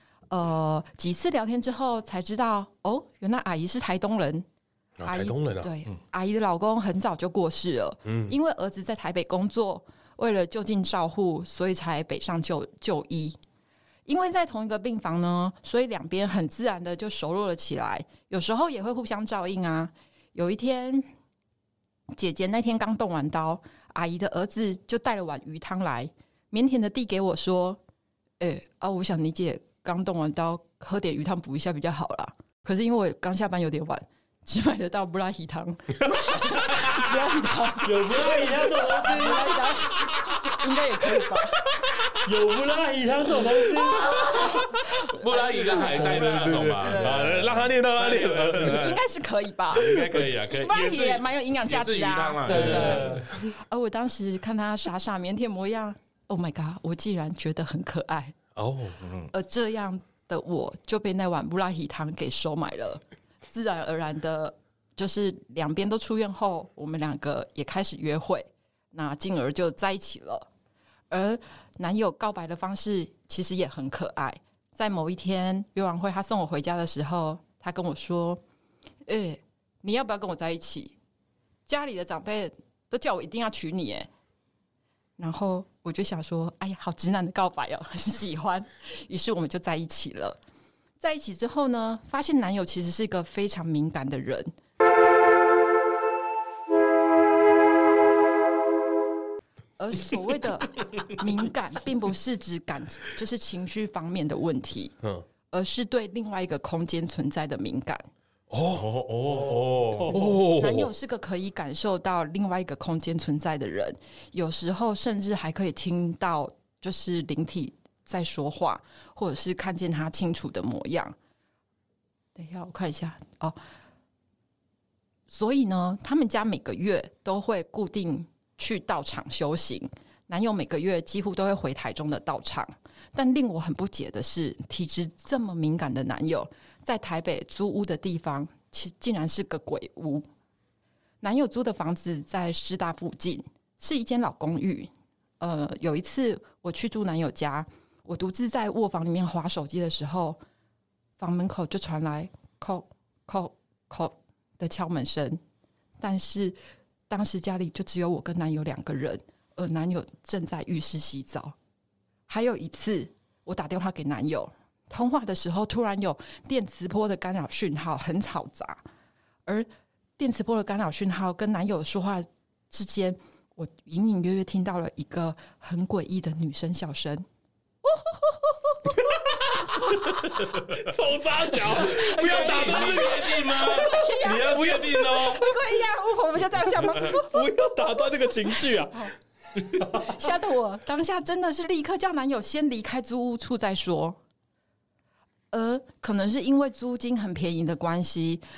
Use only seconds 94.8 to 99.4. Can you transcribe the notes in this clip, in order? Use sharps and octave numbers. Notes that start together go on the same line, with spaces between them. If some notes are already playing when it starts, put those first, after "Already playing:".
Already playing: F4 A4 C5
A5
E4 G#4 C5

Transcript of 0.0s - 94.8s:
呃，几次聊天之后才知道，哦，原来阿姨是台东人。阿姨，对，阿姨的老公很早就过世了，嗯，因为儿子在台北工作，为了就近照护，所以才北上就就医。因为在同一个病房呢，所以两边很自然的就熟络了起来，有时候也会互相照应啊。有一天，姐姐那天刚动完刀，阿姨的儿子就带了碗鱼汤来，腼腆的递给我说：“哎、欸、啊，我想你姐刚动完刀，喝点鱼汤补一下比较好啦。”可是因为我刚下班有点晚。只买得到布拉提汤，布拉提汤有布拉提汤这种东西，应该也可以吧？有布拉提汤这种东西，布拉提跟海带的那种吧？啊，让他念，让他念，应该是可以吧？应该可以啊，可以。布拉提也蛮有营养价值的啊，对对。而我当时看他傻傻腼腆模样，Oh my god！我竟然觉得很可爱哦。而这样的我就被那碗布拉提汤给收买了，自然而然的，就是两边都出院后，我们两个也开始约会，那进而就在一起了。而男友告白的方式其实也很可爱。在某一天约完会，他送我回家的时候，他跟我说：“诶、你要不要跟我在一起？家里的长辈都叫我一定要娶你。”诶，然后我就想说：“哎呀，好直男的告白哦，很喜欢。”于是我们就在一起了。在一起之后呢，发现男友其实是一个非常敏感的人。